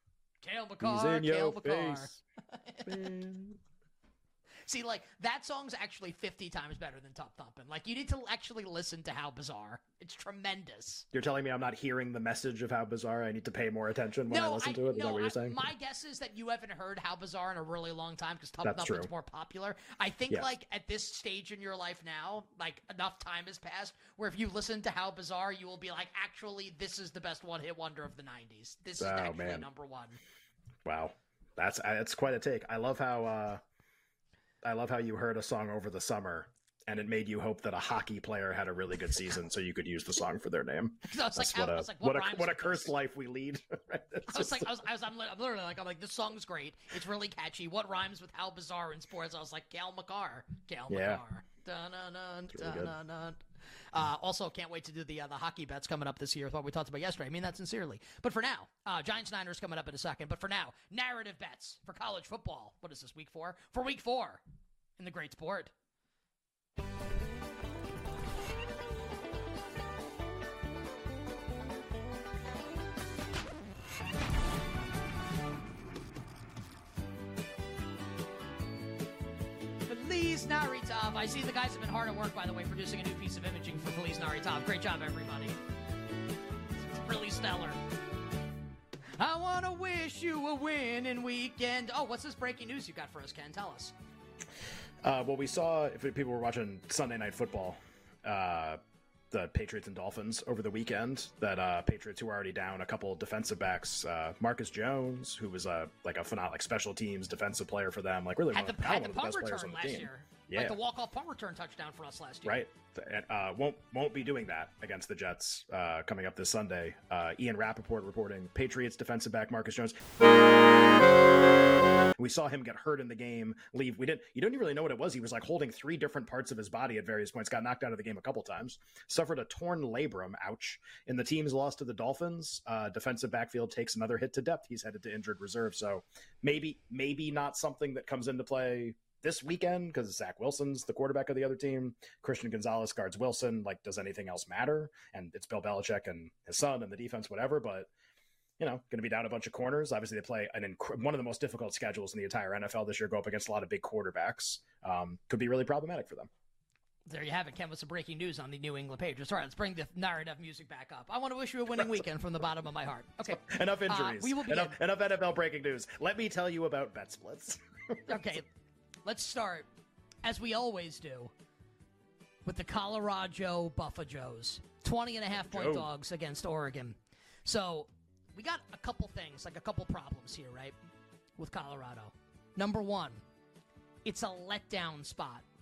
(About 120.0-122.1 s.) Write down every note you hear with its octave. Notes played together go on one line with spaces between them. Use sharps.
A#2 G#3 D#4 A#4
F#2 C#3 F#3 C5
C5
F#2 C#3 F#3 C5
F#4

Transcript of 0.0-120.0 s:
Cale Makar, Cale Makar. See, like that song's actually fifty times better than Top Thumpin'. Like you need to actually listen to how bizarre. It's tremendous. You're telling me I'm not hearing the message of how bizarre I need to pay more attention when I listen I, to it? Is no, that what you're I- saying? my guess is that you haven't heard How Bizarre in a really long time because Top That's Thumpin's true. more popular. I think Yeah. like at this stage in your life now, like enough time has passed where if you listen to How Bizarre, you will be like, actually, this is the best one hit wonder of the '90s. This is Oh, actually man. number one. Wow, that's that's quite a take. I love how uh, I love how you heard a song over the summer and it made you hope that a hockey player had a really good season, so you could use the song for their name. I was like, That's what I a was like, what, what a what a cursed life we lead. right? I was like, I was, I was, I'm, I'm literally like, I'm like, this song's great. It's really catchy. What rhymes with how bizarre in sports? I was like, Cale Makar, Cale Yeah. Makar. Uh, also, can't wait to do the uh, the hockey bets coming up this year. With what we talked about yesterday. I mean that sincerely. But for now, uh, Giants Niners coming up in a second. But for now, narrative bets for college football. What is this week four? For week four in the great sport. Feliz Narritav. I see the guys have been hard at work, by the way, producing a new piece of imaging for Police Narritav. Great job, everybody. It's really stellar. I want to wish you a winning weekend. Oh, what's this breaking news you got for us, Ken? Tell us. Uh, well, we saw if people were watching Sunday Night Football, uh, the Patriots and Dolphins over the weekend. That uh, Patriots who were already down a couple defensive backs, uh, Marcus Jones, who was a like a phenomenal like special teams defensive player for them, like really Had one the, of, had one the of the best players on the last team. year. Yeah. Like the walk-off punt return touchdown for us last year. Right, and, uh, won't won't be doing that against the Jets uh, coming up this Sunday. Uh, Ian Rapoport reporting Patriots defensive back Marcus Jones.